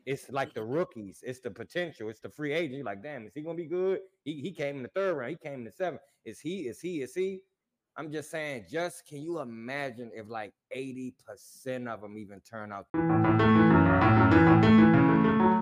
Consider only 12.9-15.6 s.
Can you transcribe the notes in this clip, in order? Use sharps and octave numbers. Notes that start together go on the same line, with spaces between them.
E3
A2
A2
A3
E3
F#2
B1
A2
F#2
E3
A2
A3
E3
C#3
A3
A3
F#3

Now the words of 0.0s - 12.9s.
It's like the rookies, it's the potential, it's the free agent. You're like, damn, is he gonna be good? He, he came in the third round, he came in the seventh. Is he, is he, is he? I'm just saying, just can you imagine if like 80% of them even turn out